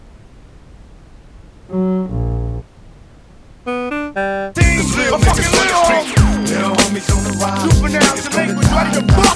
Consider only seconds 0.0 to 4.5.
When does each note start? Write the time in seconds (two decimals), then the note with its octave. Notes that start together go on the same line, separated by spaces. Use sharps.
1.70 F#3
2.10 A#1
3.67 B3
3.91 D4
4.16 G3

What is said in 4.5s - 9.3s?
Cause little niggas run the streets. Little homies on the ride, niggas gonna die tonight.